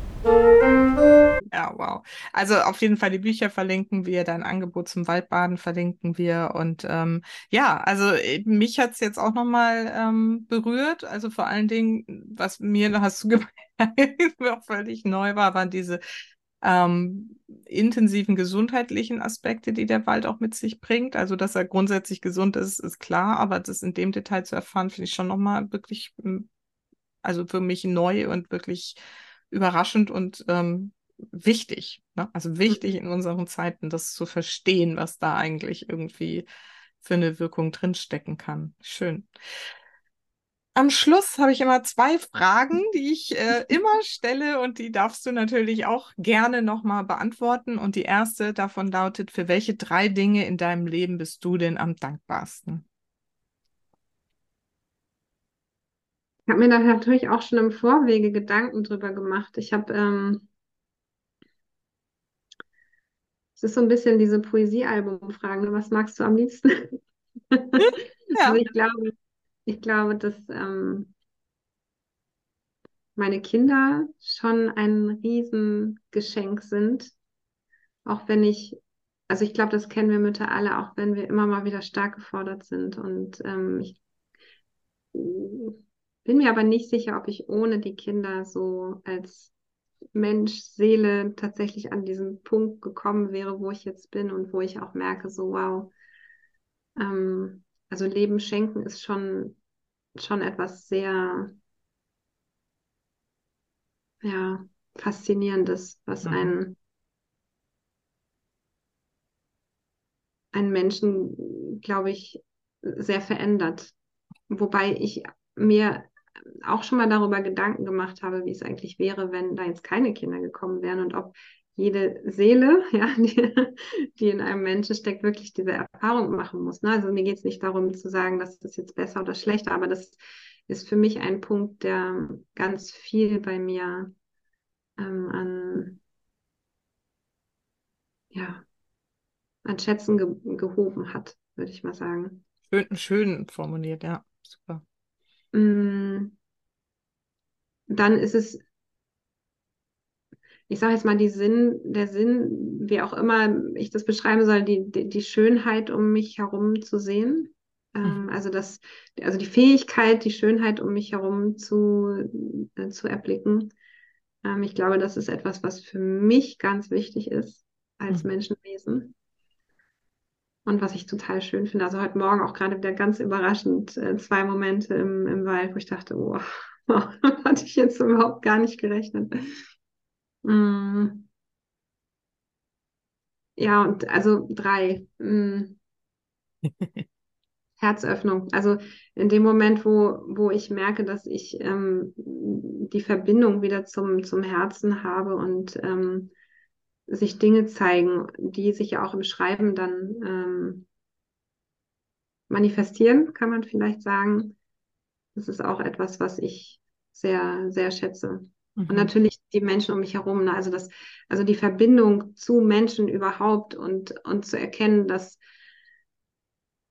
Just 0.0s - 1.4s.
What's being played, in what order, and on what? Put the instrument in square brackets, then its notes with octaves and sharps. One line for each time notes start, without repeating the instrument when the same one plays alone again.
[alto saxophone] A#3 [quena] A4
[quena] A#4
[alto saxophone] C4 [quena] C5
[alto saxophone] D4 [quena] C5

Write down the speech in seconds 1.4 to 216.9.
Ja. ja, wow. Also auf jeden Fall die Bücher verlinken wir, dein Angebot zum Waldbaden verlinken wir und ähm, ja, also äh, mich hat's jetzt auch nochmal ähm, berührt. Also vor allen Dingen, was mir, hast du gemerkt, auch völlig neu war, waren diese ähm, intensiven gesundheitlichen Aspekte, die der Wald auch mit sich bringt. Also, dass er grundsätzlich gesund ist, ist klar, aber das in dem Detail zu erfahren, finde ich schon nochmal wirklich, hm, also für mich neu und wirklich überraschend und ähm, wichtig. Ne? Also wichtig in unseren Zeiten, das zu verstehen, was da eigentlich irgendwie für eine Wirkung drinstecken kann. Schön. Am Schluss habe ich immer zwei Fragen, die ich äh, immer stelle und die darfst du natürlich auch gerne nochmal beantworten. Und die erste davon lautet, für welche drei Dinge in deinem Leben bist du denn am dankbarsten? Ich habe mir da natürlich auch schon im Vorwege Gedanken drüber gemacht. Ich habe, ähm, es ist so ein bisschen diese Poesiealbum-Fragen. Ne? Was magst du am liebsten? Ja. Also ich glaube, ich glaube, dass ähm, meine Kinder schon ein Riesengeschenk sind. Auch wenn ich, also ich glaube, das kennen wir Mütter alle, auch wenn wir immer mal wieder stark gefordert sind. Und ähm, ich bin mir aber nicht sicher, ob ich ohne die Kinder so als Mensch, Seele tatsächlich an diesen Punkt gekommen wäre, wo ich jetzt bin und wo ich auch merke, so wow, ähm, also Leben schenken ist schon, schon etwas sehr, ja, faszinierendes, was mhm. einen, einen Menschen, glaube ich, sehr verändert. Wobei ich mir auch schon mal darüber Gedanken gemacht habe, wie es eigentlich wäre, wenn da jetzt keine Kinder gekommen wären und ob jede Seele, ja, die, die in einem Menschen steckt, wirklich diese Erfahrung machen muss. Ne? Also mir geht es nicht darum zu sagen, dass das jetzt besser oder schlechter, aber das ist für mich ein Punkt, der ganz viel bei mir ähm, an, ja, an Schätzen ge gehoben hat, würde ich mal sagen. Schön, schön formuliert, ja, super. Mm. Dann ist es ich sage jetzt mal, die Sinn, der Sinn, wie auch immer ich das beschreiben soll, die, die, die Schönheit um mich herum zu sehen. Ähm, mhm. also das, also die Fähigkeit, die Schönheit um mich herum zu, äh, zu erblicken. Ähm, ich glaube, das ist etwas, was für mich ganz wichtig ist als mhm. Menschenwesen. Und was ich total schön finde. Also heute Morgen auch gerade wieder ganz überraschend äh, zwei Momente im, im Wald, wo ich dachte, oh, hatte ich jetzt überhaupt gar nicht gerechnet. Mm. Ja, und also drei. Mm. Herzöffnung. Also in dem Moment, wo, wo ich merke, dass ich ähm, die Verbindung wieder zum, zum Herzen habe und ähm, sich Dinge zeigen, die sich ja auch im Schreiben dann ähm, manifestieren, kann man vielleicht sagen. Das ist auch etwas, was ich sehr, sehr schätze. Und mhm. natürlich die Menschen um mich herum. Ne? Also das, also die Verbindung zu Menschen überhaupt und, und zu erkennen, dass